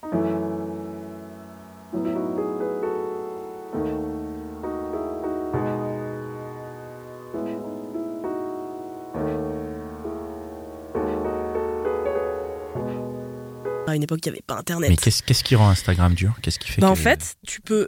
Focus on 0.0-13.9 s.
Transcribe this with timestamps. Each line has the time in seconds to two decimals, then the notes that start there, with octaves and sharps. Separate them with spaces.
0.03 D#4
0.12 F#2 E3 A3 E4
1.93 A2 F#3 B3 E4
2.05 E4
2.15 D#4 F#4
2.37 E4 G#4
2.60 G#4 B4
2.83 F#4 A4
3.73 D#2 D#3 A3
4.63 D#4 F#4
4.93 E4 G#4
5.23 D#4 F#4
5.53 B2 G#3 B3 D#4
7.34 A2 G#3 B3 E4
7.58 E4
7.64 D#4
7.94 E4
8.24 D#4 F#4
9.14 D#2 D#3 A3
10.04 E4 G#4
10.95 D#2 D#3 G#3 F#4 A4
11.25 D#4 F#4
11.55 F#4 A4
11.85 G#4 B4
12.06 C#5
12.15 G#4 B4
12.75 B2 G#3 B3
13.65 G#4 B4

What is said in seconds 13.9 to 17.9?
à une époque où il n'y avait pas Internet. Mais qu'est-ce qu'est-ce qui rend Instagram dur? Qu'est-ce qui fait Bah, que- en fait, tu peux.